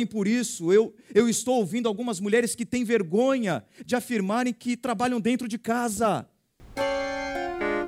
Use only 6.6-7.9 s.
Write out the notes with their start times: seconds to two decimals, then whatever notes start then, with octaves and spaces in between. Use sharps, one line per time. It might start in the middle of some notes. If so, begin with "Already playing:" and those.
6.77 C#4 A4 C#5 D5 G5 C7
7.35 F4 F#5
7.61 G#3 D4